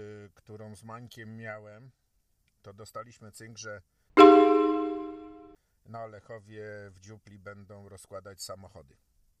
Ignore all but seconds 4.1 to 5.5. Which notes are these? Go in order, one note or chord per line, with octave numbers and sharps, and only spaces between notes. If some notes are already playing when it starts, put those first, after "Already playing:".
D#4 G4 G#4 F5 C6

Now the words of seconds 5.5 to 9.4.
na Olechowie w Dziupli będą rozkładać samochody.